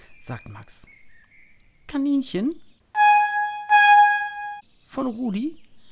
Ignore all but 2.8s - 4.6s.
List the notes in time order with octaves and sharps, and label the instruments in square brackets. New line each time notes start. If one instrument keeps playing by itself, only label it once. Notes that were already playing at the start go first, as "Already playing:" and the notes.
[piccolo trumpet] G#5
G#5